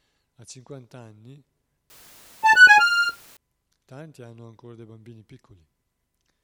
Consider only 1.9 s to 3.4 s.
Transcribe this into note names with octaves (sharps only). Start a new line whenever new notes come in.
A5
F#6
G#5
F6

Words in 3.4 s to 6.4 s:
tanti hanno ancora dei bambini piccoli